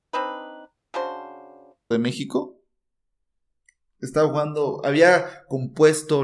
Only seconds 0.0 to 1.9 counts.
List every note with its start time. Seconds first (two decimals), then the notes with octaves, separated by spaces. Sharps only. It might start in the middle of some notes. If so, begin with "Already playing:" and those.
0.13 C4 D4 D#4 B4
0.94 C#3 D4 F#4 C5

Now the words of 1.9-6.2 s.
de México. Estaba jugando, había compuesto